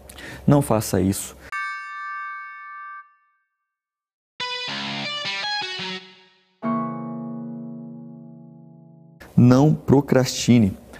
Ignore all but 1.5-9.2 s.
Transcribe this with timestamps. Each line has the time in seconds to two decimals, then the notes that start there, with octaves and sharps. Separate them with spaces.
1.52 D6 G6 A6 C#7
4.41 B4
4.69 C#2
5.05 D5
5.25 G3
5.43 G#5
5.62 F#4
5.79 F#3
6.62 C#3 E3 A#3 E4 C5 C#6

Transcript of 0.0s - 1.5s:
Não faça isso.